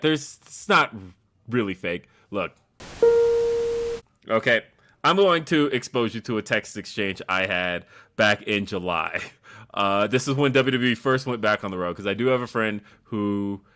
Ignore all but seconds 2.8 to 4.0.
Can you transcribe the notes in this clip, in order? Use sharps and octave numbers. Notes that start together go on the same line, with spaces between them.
A#4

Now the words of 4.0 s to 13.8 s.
okay, I'm going to expose you to a text exchange I had back in July. Uh, this is when WWE first went back on the road because I do have a friend who,